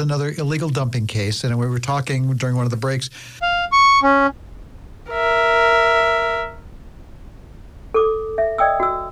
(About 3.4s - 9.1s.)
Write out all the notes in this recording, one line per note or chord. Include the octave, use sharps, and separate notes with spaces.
F5
C#6
C#4
A#4 E5
A4 D6
E5
D5 D#5 G5 D#6 E6
F#4 E6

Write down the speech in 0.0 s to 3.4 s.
another illegal dumping case. And we were talking during one of the breaks.